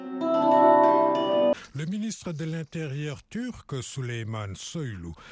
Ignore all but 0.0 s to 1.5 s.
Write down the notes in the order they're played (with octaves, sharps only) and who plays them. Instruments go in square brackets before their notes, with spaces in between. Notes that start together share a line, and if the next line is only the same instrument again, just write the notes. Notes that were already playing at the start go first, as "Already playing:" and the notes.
Already playing: [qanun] F#3 C4
E4
C3 D4
E4
F#4
G3 G4
D5
B3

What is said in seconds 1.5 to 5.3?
Le ministre de l'Intérieur turc, Süleyman Soylu,